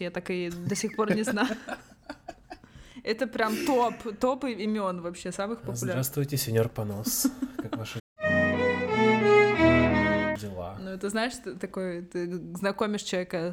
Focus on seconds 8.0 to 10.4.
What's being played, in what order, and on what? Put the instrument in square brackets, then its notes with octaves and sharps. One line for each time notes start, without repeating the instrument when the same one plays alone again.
[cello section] F#2 D#3 G#3 B3 D#5
B4
B2 A3 A4
G#4
E2 B2 G#3 E4
D#4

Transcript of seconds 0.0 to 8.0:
я так и до сих пор не знаю. Это прям топ, топ имен вообще самых популярных. Здравствуйте, сеньор Понос. Как ваши